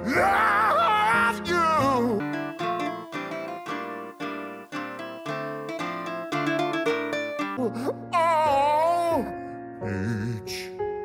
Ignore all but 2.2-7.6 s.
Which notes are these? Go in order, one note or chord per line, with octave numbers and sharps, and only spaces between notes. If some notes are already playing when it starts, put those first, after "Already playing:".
Already playing: D3 G3 D4
E4
A#2 F3 A3 F4
D4
E4
A2 E3 G3 C4 D4
E4
F4
A2 G3 A#3 D4
A2 G3 A#3 D4
A#2 G3 C4 D4
E4
D3 A3 C4
E4
A2 F3 C4 D4
E4
D3 A3 D4 F4
E4
F4
E4
A2 G3 D4 A#4
D5
G3 D4